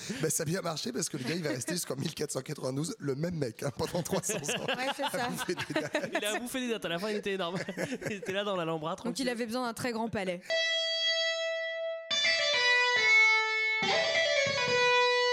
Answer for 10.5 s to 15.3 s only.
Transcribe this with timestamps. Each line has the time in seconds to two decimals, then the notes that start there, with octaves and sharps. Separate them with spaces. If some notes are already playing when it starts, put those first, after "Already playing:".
Already playing: E5
12.11 D5
12.25 E5
12.39 D5
12.54 B4
12.96 A4
13.83 G4
13.93 E5
14.04 D5
14.15 E5
14.25 D5
14.36 C#5
14.47 C#5
14.58 B4
14.68 B4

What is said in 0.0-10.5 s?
Bah, ça bien marché parce que le gars, il va rester jusqu'en 1492, le même mec, hein, pendant 300 ans. Ouais, c'est ça. il a bouffé des dates, à la fin il était énorme. il était là dans l'Alhambra, Donc il avait besoin d'un très grand palais.